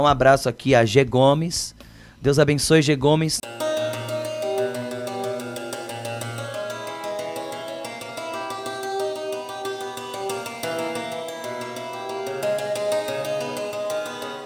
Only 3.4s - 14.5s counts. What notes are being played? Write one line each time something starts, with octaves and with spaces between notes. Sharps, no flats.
A#2
D#4
A#2
A#2
D#4
D#4
G3
B2
B2
B2
G3
B2
A#2
A#2
A#2
A#2
A#2
A#2
C#4
G#3
E4
E3
G#3
E3
C#4
E3
C#4
A#3
A#3
E4
G4
G4
G4
G4
D#4
D#4
B3
G4
G4
B3
B3
G3
A#3
A#3
E3
A#3
A#3
E3
E4
B2
A#3
E4
G4
A#3
C#3
G#3
G#3
G#3
D#4
C#3
D#4
B3
G#3
G#3
D#3
B3
C#3